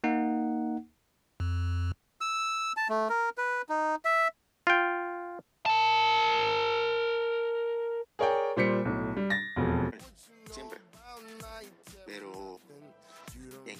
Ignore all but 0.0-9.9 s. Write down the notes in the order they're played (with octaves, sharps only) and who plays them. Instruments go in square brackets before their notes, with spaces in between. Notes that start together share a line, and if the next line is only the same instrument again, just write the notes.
[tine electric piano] A#3 D#4 F#5
[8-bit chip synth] F2
[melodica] E6
A5
A3
A#4
B4
D#4
E5
[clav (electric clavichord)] F4 G5
[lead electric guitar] A#4 A5
[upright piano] G#4 A#4 C#5 D5 G5
A#2 G3 C5 B6 C#7
B1 A2
G3
A6 A#6
E1 F2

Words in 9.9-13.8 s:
en él, siempre. Pero en